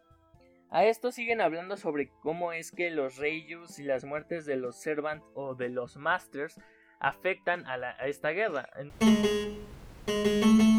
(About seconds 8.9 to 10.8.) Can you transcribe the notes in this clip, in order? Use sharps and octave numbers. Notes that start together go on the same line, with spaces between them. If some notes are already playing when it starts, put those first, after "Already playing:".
A3
G#3
G#3
G#3
G#3
A3
A3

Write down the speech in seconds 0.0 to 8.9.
A esto siguen hablando sobre cómo es que los Reijus y las muertes de los Servant o de los Masters afectan a, a esta guerra, en